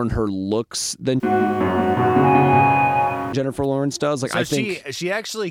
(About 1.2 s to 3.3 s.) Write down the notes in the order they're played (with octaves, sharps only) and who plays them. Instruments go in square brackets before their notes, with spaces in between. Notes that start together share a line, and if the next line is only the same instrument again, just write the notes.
[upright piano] G#2 [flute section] F#4
[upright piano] G#2
[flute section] F#4
[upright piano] F#2
[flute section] F#4
[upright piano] G#2
[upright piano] B2 [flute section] F#4
[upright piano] C#3
[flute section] G#5
[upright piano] C#3
[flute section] G#5
[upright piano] B2